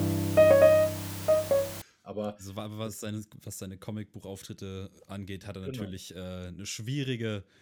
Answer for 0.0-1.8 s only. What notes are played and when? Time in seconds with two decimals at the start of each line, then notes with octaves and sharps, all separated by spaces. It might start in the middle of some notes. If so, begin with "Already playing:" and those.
Already playing: G2 E3
0.37 D#5
0.51 C#5
0.62 D#5
1.28 D#5
1.51 C#5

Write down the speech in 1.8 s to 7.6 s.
Aber also, was seine, was seine Comicbuchauftritte angeht, hat er genau. natürlich äh, eine schwierige,